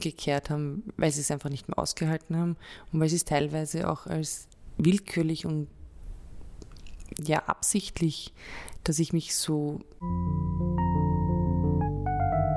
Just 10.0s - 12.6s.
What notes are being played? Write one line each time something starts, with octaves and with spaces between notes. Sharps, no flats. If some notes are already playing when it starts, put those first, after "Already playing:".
Already playing: G1 F3 B5
F2
D3
G1
F3
F2 A#5
D3
G1
F3
F2
D3
G1 G#5
G1
F#5
F#2
F5
D#3 E5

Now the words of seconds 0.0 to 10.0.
gekehrt haben, weil sie es einfach nicht mehr ausgehalten haben und weil sie es teilweise auch als willkürlich und ja absichtlich, dass ich mich so